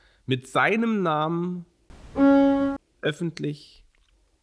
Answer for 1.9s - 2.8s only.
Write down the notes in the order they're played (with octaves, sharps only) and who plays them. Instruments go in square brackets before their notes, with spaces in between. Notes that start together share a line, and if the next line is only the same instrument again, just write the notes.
[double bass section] C#4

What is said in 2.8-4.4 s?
öffentlich